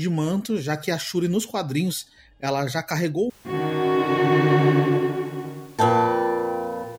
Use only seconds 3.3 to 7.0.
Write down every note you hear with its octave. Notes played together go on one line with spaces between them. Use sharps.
D3 D#3 C#4 F#4
F2 A#2 B4 G5 A5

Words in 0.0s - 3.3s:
de manto, já que a Shuri nos quadrinhos ela já carregou